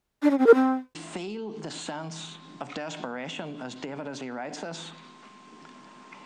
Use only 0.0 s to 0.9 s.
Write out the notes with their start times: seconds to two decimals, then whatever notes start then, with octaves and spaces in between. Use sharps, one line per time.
0.22 D4
0.30 C#4
0.38 C4
0.47 A#4
0.55 C4